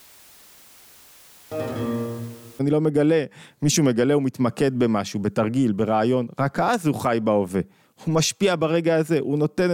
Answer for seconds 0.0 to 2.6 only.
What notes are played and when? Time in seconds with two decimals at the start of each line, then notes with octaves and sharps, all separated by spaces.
1.51 D#3
1.59 C3
1.68 E2
1.76 A#2